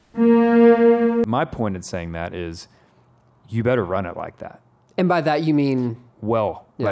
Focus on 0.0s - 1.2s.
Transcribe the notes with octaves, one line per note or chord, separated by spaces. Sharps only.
A#3